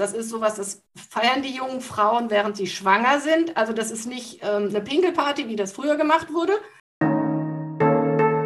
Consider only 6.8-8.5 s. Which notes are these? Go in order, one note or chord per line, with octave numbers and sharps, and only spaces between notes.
D#3 A3 C#4 D#4
D#3 A#3 C#4 A4
A4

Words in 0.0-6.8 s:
Das ist sowas, das feiern die jungen Frauen, während sie schwanger sind. Also das ist nicht ähm, eine Pinkelparty, wie das früher gemacht wurde,